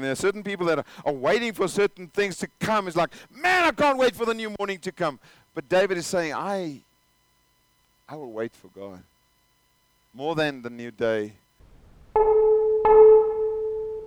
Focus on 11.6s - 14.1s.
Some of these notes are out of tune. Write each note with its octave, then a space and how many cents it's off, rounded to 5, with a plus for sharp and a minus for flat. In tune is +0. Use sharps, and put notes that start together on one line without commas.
A4 -25
A4 -15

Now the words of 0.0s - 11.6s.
There are certain people that are, are waiting for certain things to come. It's like, man, I can't wait for the new morning to come. But David is saying, I, I will wait for God. More than the new day,